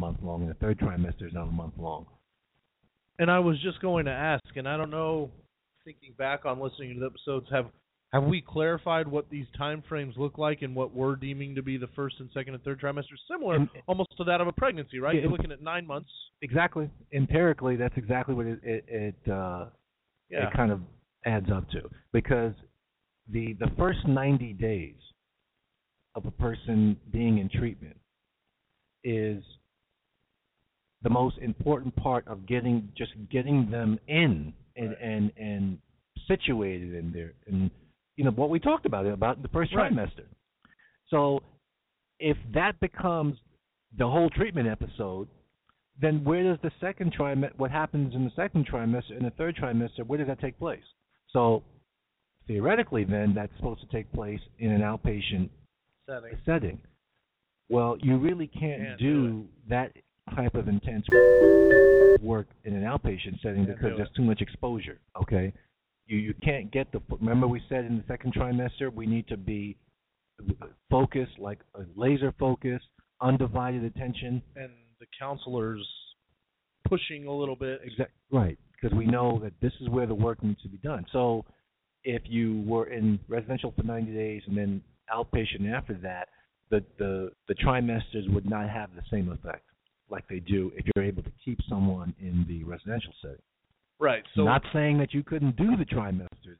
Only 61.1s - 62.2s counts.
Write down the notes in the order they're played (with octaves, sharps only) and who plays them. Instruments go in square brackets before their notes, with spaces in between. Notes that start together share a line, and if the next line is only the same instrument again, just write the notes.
[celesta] F#4 B4 D5 A6
E4 G4 D5
G4 C#5 A6
G4 D5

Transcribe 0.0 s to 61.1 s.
month long, and the third trimester is not a month long. And I was just going to ask, and I don't know, thinking back on listening to the episodes, have have we clarified what these time frames look like and what we're deeming to be the first and second and third trimesters? Similar, And- almost to that of a pregnancy, right? You're looking at nine months. Exactly. Empirically, that's exactly what it it, it uh, Yeah. it kind of adds up to because the the first 90 days of a person being in treatment is the most important part of getting just getting them in and Right. and and situated in there and you know what we talked about about the first Right. trimester. So if that becomes the whole treatment episode, then where does the second trimester? What happens in the second trimester and the third trimester? Where does that take place? So theoretically, then that's supposed to take place in an outpatient Setting. setting. Well, you really can't, Can't do, do that type of intense